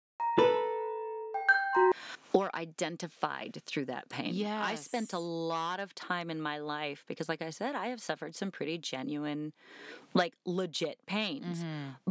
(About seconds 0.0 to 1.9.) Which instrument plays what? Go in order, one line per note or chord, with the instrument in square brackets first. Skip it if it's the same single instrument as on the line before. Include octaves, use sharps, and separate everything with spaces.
[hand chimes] A#5
[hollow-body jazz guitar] A4 B4
[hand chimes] G5
[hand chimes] G5 [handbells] G6
[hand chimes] F#4 A#5 C6